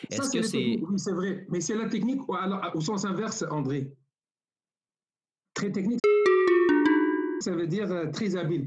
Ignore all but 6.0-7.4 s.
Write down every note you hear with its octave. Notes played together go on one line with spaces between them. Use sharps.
G#4
F#4
F4
D4
D#4